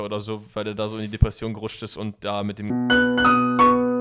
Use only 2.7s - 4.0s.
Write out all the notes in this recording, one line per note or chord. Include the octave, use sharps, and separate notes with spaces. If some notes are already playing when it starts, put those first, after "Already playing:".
Already playing: B2
B3 F#6
F#6
B2 D#6
B3 C#6